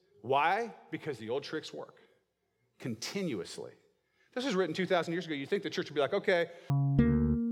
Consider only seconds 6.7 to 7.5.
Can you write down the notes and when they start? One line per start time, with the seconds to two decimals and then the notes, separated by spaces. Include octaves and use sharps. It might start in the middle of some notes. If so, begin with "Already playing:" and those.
Already playing: C#3
6.98 D2 A#3